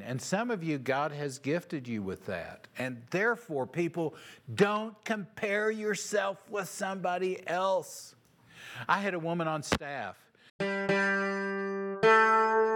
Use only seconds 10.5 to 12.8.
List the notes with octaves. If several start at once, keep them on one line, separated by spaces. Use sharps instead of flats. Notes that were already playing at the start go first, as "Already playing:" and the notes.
G3
G3
A3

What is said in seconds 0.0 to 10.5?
And some of you, God has gifted you with that. And therefore, people, don't compare yourself with somebody else. I had a woman on staff